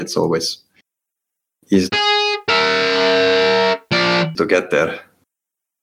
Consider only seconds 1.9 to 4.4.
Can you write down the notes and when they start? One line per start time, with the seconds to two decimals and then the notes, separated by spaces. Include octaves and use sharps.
1.94 G#4
2.49 A#4 E5
3.92 F3 D5